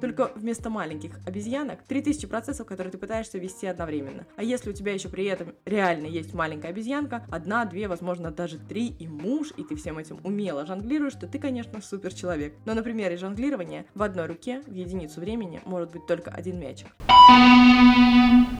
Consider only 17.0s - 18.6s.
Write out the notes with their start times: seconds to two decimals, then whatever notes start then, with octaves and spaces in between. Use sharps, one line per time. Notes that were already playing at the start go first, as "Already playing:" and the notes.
17.11 B5
17.29 B3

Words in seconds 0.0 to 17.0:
Только вместо маленьких обезьянок 3000 процессов, которые ты пытаешься вести одновременно. А если у тебя еще при этом реально есть маленькая обезьянка, одна, две, возможно, даже три, и муж, и ты всем этим умело жонглируешь, то ты, конечно, супер человек. Но на примере жонглирования в одной руке в единицу времени может быть только один мячик.